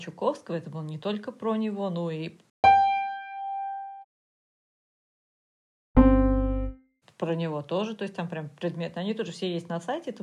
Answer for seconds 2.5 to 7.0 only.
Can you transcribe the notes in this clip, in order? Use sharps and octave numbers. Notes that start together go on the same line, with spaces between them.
G5
G1 C4 C#4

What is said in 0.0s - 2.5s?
Чуковского, это было не только про него, но и